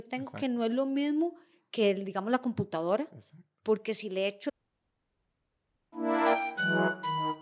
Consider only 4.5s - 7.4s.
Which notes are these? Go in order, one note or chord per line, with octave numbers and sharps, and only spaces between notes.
A#3 D4 E4
G5
E3 F#3 G#3 F#6
D#3 B5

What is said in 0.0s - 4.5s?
tengo que Exacto. no es lo mismo que, el, digamos, la computadora, Exacto. porque si le echo